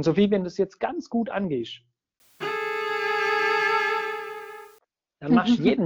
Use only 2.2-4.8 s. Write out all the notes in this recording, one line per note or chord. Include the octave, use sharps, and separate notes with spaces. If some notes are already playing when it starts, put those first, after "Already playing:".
G#4 A4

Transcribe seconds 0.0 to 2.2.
Sophie, wenn du es jetzt ganz gut angehst,